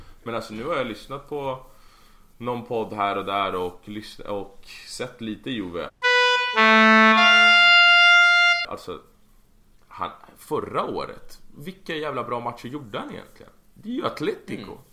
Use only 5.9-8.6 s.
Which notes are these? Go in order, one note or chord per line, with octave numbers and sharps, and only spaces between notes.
B4
A3
F5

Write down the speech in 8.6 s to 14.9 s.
Alltså, han, förra året, vilka jävla bra matcher gjorde han egentligen? Det är ju Atletico.